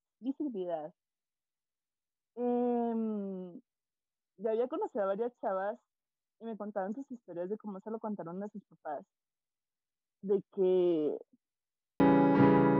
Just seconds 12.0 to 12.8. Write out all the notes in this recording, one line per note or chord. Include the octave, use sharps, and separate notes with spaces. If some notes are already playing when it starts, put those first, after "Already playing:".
Already playing: C#3 E3 G3 C#4
C#3 E3 G3 C#4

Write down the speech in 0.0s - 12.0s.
visibilidad. Eh, ya había conocido a varias chavas y me contaban sus historias de cómo se lo contaron a sus papás. De que,